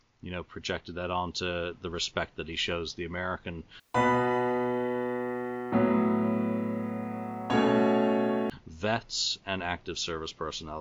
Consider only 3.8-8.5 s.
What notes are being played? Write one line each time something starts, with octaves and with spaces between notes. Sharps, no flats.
B2 B3 B4 B5
A2 F#3 B3
B2 A3 C#4 C#5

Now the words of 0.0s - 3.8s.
you know, projected that onto the respect that he shows the American